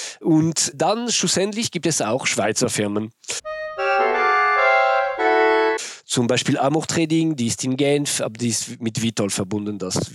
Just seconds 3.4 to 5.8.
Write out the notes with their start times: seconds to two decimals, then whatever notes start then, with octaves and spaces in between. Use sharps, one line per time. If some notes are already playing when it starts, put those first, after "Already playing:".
3.45 D#5
3.78 G4 C#5 E6 F6
3.99 B3 F#4 A4 E5 C6
4.14 G#4 F5 F#5 A5 D6
4.57 C5 C#5 E5 F5 G5
5.19 E4 F#4 A4 F#5 B5 C#6